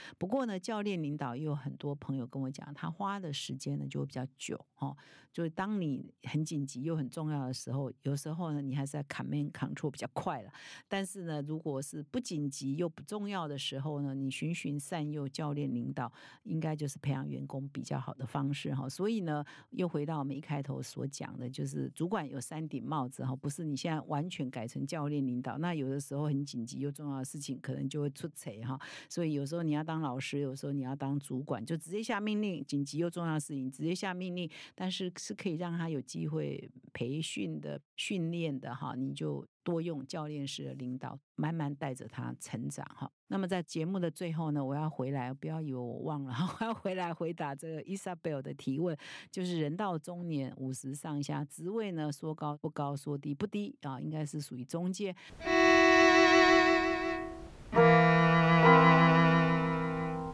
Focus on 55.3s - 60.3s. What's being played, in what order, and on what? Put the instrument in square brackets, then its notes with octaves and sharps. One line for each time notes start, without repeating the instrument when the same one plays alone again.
[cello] E4 F#4
[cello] E3 [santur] A#3 A#4
[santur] C4 A#4 B5